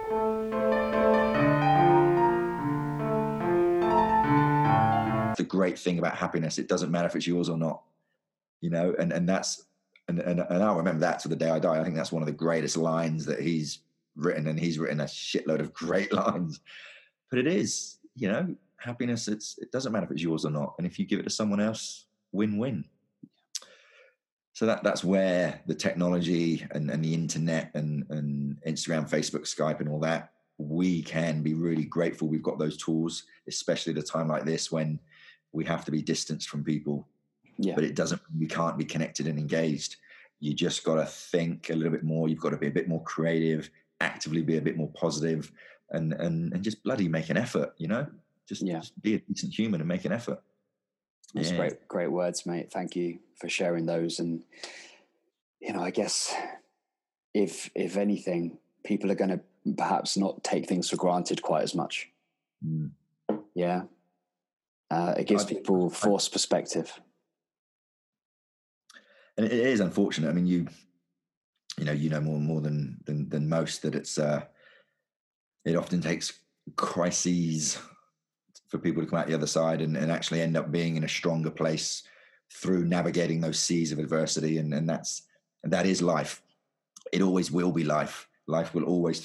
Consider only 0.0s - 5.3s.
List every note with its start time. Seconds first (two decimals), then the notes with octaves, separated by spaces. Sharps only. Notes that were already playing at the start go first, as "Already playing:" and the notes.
Already playing: A4
0.10 A3
0.52 A3 C5
0.72 D5
0.93 A3 C5
1.14 D5
1.34 D3 D#5
1.62 G5
1.75 F3
1.89 A#5
2.17 A#3 A#5
2.58 D3
2.99 A3
3.40 F3
3.81 A3 A5
3.90 A#5
3.98 A5
4.09 A5
4.24 D3
4.37 A5
4.64 A2 G5
4.92 F5
5.06 A2